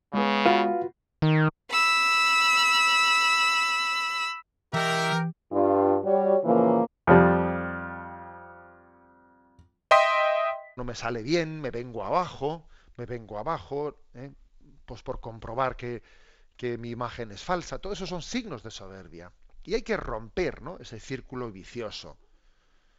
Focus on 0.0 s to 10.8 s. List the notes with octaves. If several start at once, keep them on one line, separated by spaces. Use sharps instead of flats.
C#3 G#3 B3
F4 F#4 B4 F5
D#3
B5 E6
E3 G4 A#4 D#5 E5
G2 F4
G3 F#4 C#5
A#2 C#3 E3 F3 A#3
F2 F3 G3
D#5 E5 G5 C6 D#6 B6